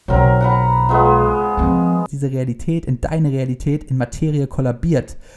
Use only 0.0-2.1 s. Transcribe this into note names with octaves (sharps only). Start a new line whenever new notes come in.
B1 F#3 C4 A#4
F#5 A#5 B5
G#3 B3 F4
F3 C4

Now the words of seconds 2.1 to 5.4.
diese Realität in deine Realität, in Materie kollabiert.